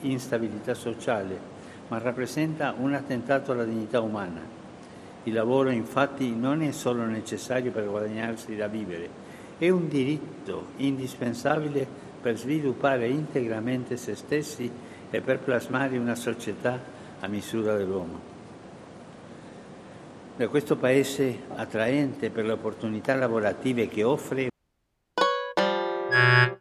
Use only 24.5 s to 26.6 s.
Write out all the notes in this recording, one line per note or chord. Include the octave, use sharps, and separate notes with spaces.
B4 C#5
F3 G3
B2 G#6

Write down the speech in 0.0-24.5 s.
instabilità sociale, ma rappresenta un attentato alla dignità umana. Il lavoro infatti non è solo necessario per guadagnarsi da vivere, è un diritto indispensabile per sviluppare integramente se stessi e per plasmare una società a misura dell'uomo. Da questo paese attraente per le opportunità lavorative che offre